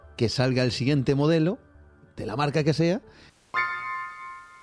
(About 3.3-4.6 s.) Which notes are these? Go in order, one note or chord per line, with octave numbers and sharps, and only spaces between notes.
C6 D#6 F6 A6 C7 C#7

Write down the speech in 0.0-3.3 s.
que salga el siguiente modelo, de la marca que sea,